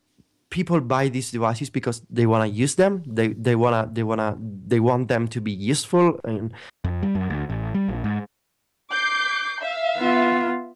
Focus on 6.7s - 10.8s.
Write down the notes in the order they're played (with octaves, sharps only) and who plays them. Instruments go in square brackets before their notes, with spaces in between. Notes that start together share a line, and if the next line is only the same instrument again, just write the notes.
[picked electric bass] F2
G3
F#2
D2
A1
G3
A#1
G#2
[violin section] D6 G6 C7
E5 F5
[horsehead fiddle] B3 F4